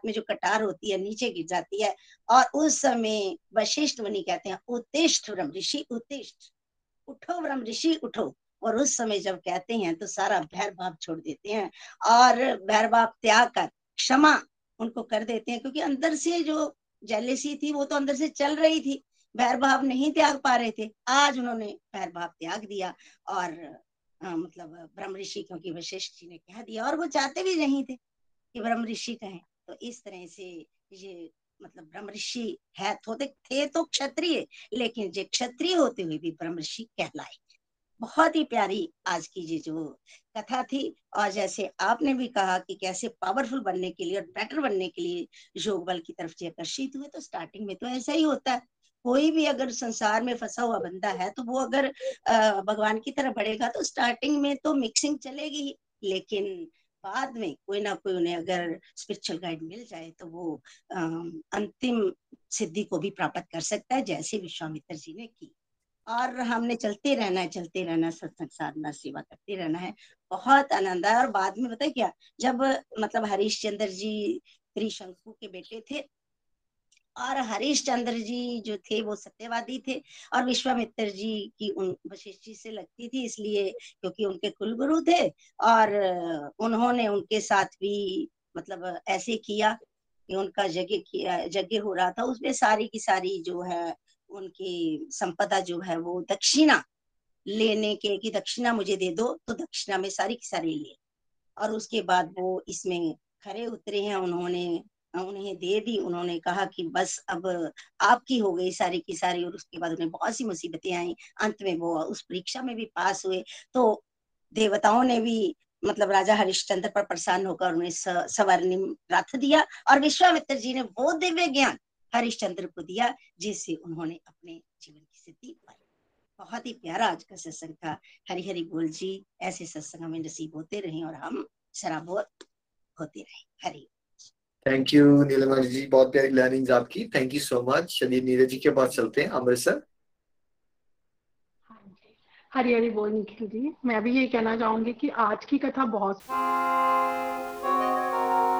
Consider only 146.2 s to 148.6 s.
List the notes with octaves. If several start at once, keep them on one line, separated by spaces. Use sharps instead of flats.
C4 F4 G#4 C5
C4 F#4 C#5
D#5
C#5
A#4
A#4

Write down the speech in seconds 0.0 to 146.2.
में जो कटार होती है नीचे गिर जाती है और उस समय वशिष्ठ मुनि कहते हैं, उत्तिष्ठ ब्रह्म ऋषि, उत्तिष्ठ, उठो ब्रह्म ऋषि, उठो। और उस समय जब कहते हैं तो सारा भैर भाव छोड़ देते हैं और भैर भाव त्याग कर क्षमा उनको कर देते हैं, क्योंकि अंदर से जो जेलेसी थी वो तो अंदर से चल रही थी। भैर भाव नहीं त्याग पा रहे थे। आज उन्होंने भैर भाव त्याग दिया और आ, मतलब ब्रह्म ऋषि क्योंकि वशिष्ठ जी ने कह दिया और वो चाहते भी नहीं थे कि ब्रह्म ऋषि कहें। तो इस तरह से ये मतलब ब्रह्म ऋषि है तो थे तो क्षत्रिय लेकिन जो क्षत्रिय होते हुए भी ब्रह्म ऋषि कहलाए। बहुत ही प्यारी आज की ये जो कथा थी। और जैसे आपने भी कहा कि कैसे पावरफुल बनने के लिए और बेटर बनने के लिए योग बल की तरफ़ से आकर्षित हुए तो स्टार्टिंग में तो ऐसा ही होता है। कोई भी अगर संसार में फंसा हुआ बंदा है तो वो अगर भगवान की तरफ़ बढ़ेगा तो स्टार्टिंग में तो मिक्सिंग चलेगी ही। लेकिन बाद में कोई ना कोई उन्हें अगर स्पिरिचुअल गाइड मिल जाए तो वो अंतिम सिद्धि को भी प्राप्त कर सकता है, जैसे विश्वामित्र जी ने की। और हमने चलते रहना है, चलते रहना है, सत्संग साधना, सेवा करते रहना है। बहुत आनंद आया और बाद में बताए क्या, जब मतलब हरीश चंद्र जी त्रिशंकु के बेटे थे और हरीश चंद्र जी जो थे वो सत्यवादी थे और विश्वामित्र जी की उन वशिष्ठ जी से लगती थी इसलिए क्योंकि उनके कुलगुरु थे और उन्होंने उनके साथ भी मतलब ऐसे किया कि उनका यज्ञ किया, यज्ञ हो रहा था। उसमें सारी की सारी जो है उनकी संपदा जो है वो दक्षिणा लेने के, कि दक्षिणा मुझे दे दो तो दक्षिणा में सारी की सारी ले। और उसके बाद वो इसमें खरे उतरे हैं, उन्होंने, उन्हें दे दी, उन्होंने कहा कि बस अब आपकी हो गई सारी की सारी, और उसके बाद उन्हें बहुत सी मुसीबतें आई। अंत में वो उस परीक्षा में भी पास हुए। तो देवताओं ने भी मतलब राजा हरिश्चंद्र पर प्रसन्न होकर उन्हें सवर्णिम रथ दिया, और विश्वामित्र जी ने वो दिव्य ज्ञान हरिश्चंद्र को दिया जिससे उन्होंने अपने जीवन की सिद्धि पाई। बहुत ही प्यारा आज का सत्संग था। हरि हरि बोल जी ऐसे सत्संग हमें नसीब होते रहे और हम शराबोर होते रहे। हरि थैंक यू नीलमणि जी। बहुत प्यारी लर्निंग आपकी। थैंक यू सो मच चलिए नीरज जी के पास चलते हैं अमृतसर। हाँ हरी हरी बोल निखिल जी। मैं भी ये कहना चाहूँगी कि आज की कथा बहुत